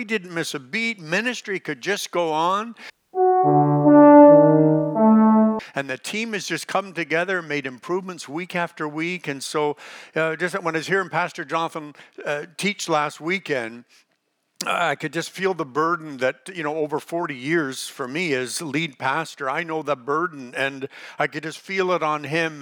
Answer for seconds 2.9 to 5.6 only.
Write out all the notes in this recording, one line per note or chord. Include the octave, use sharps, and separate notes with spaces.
F#4
D3
D4
D#3
A3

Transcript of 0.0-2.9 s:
didn't miss a beat. Ministry could just go on,